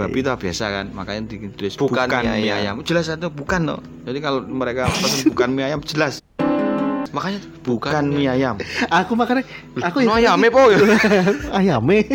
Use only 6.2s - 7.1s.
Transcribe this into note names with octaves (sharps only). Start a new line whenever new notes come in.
E3 C4 D4
G#3
C#4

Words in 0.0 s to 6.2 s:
babi itu biasa kan makanya ditulis Bukan bukan, mie mie ayam. ayam. jelas itu bukan loh jadi kalau mereka pesan bukan mie ayam jelas